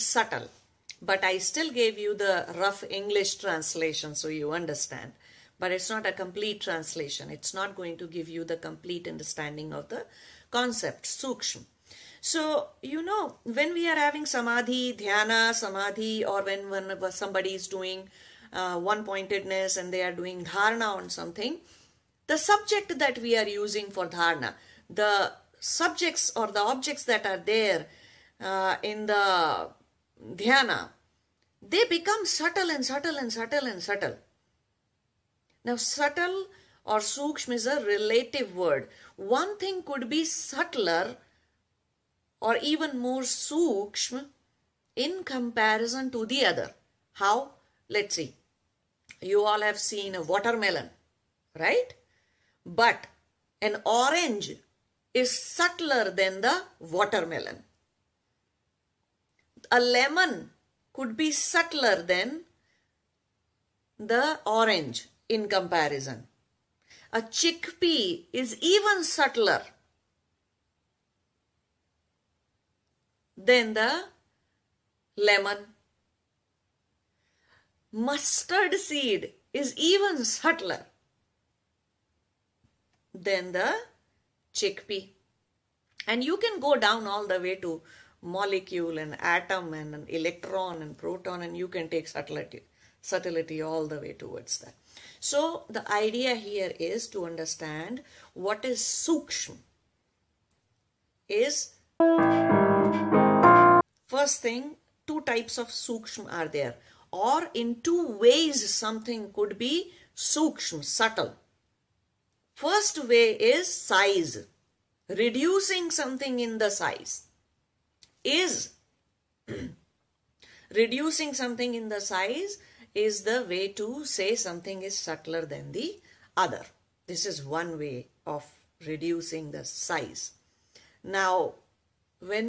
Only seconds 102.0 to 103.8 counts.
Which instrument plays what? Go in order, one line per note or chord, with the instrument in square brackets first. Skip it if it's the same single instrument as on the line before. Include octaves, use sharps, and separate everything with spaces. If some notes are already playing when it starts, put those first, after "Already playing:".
Already playing: [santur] E4
[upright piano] A1
G#2 D#3 G3
G#2
D#3 G#3 C4 D#4
[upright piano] A#1 [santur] F4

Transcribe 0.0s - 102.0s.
subtle. But i still gave you the rough english translation so you understand. But it's not a complete translation. It's not going to give you the complete understanding of the concept sukshma so you know when we are having samadhi dhyana samadhi or when, when somebody is doing uh, one pointedness and they are doing dharana on something the subject that we are using for dharana, the subjects or the objects that are there uh, in the dhyana, they become subtle and subtle and subtle and subtle. Now, subtle or sukshma is a relative word. One thing could be subtler or even more sukshma in comparison to the other. How? Let's see. You all have seen a watermelon, right? But an orange is subtler than the watermelon. A lemon could be subtler than the orange in comparison. A chickpea is even subtler than the lemon. Mustard seed is even subtler than the chickpea. And you can go down all the way to molecule and atom and an electron and proton and you can take subtlety, subtlety all the way towards that. So the idea here is to understand what is sukshma. Is